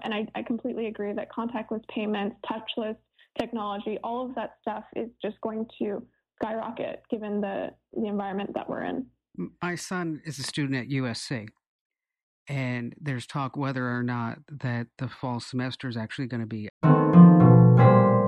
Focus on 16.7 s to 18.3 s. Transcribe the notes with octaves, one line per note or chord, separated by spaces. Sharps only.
D#3 A3 B3 C4
F3
B2
A#2 G3 G#4 C5 B6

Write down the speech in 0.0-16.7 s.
And I, I completely agree that contactless payments, touchless technology, all of that stuff is just going to skyrocket given the the environment that we're in. My son is a student at USC. And there's talk whether or not that the fall semester is actually going to be